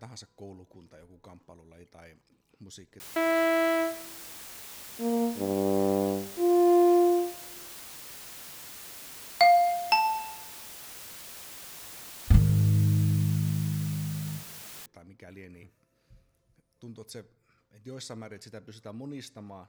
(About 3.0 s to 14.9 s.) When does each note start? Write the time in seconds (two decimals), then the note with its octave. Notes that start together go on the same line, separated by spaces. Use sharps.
3.16 E4
5.00 A#3
5.38 G2
6.39 F4
9.41 F5
9.92 A5
12.30 G#2 D#3